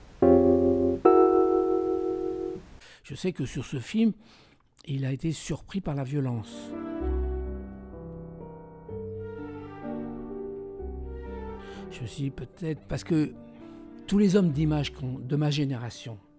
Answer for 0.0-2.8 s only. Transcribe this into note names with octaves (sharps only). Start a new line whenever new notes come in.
F2 C4 F4 G4 G#4 C#5
E4 F#4 G#4 A#4 F#5 E6